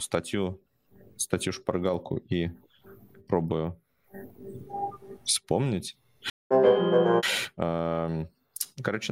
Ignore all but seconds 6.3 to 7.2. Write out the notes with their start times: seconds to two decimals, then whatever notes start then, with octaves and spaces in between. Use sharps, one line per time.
6.51 C3 G3
6.64 B2 G#3
6.77 F3 G3
6.92 B2
7.05 A#2